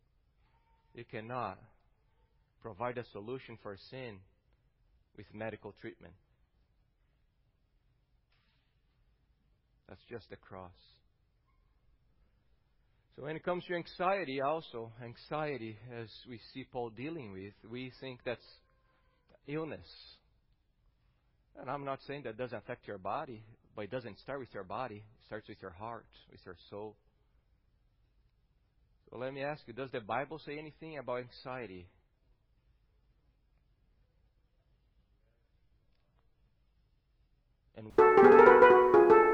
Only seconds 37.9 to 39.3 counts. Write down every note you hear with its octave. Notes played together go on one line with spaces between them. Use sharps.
F#4 A4
G4
B3 G#4
A4
A#4
F#4 B4
B4
F#4
F4 G#4
A4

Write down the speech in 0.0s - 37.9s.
you cannot provide a solution for sin with medical treatment. That's just the cross. So when it comes to anxiety, also, anxiety, as we see Paul dealing with, we think that's illness. And I'm not saying that doesn't affect your body, but it doesn't start with your body. It starts with your heart, with your soul. So let me ask you Does the Bible say anything about anxiety? And